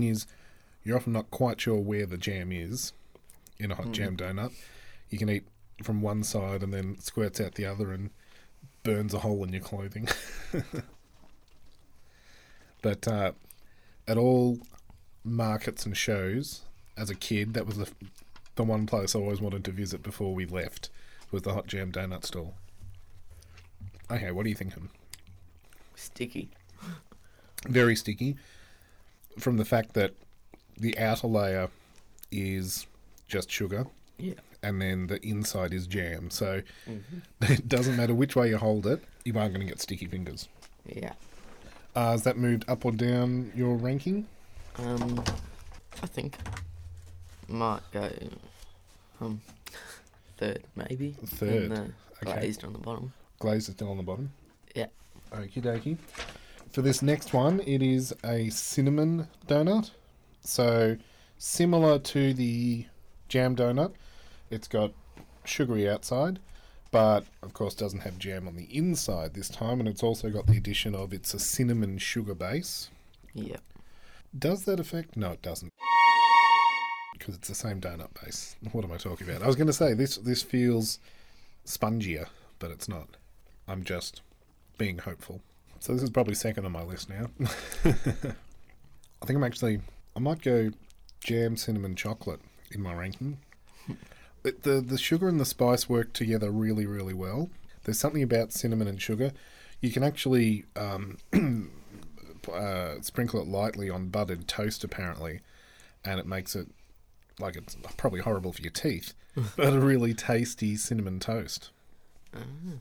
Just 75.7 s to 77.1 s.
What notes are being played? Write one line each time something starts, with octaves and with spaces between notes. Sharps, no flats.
A#5 C#6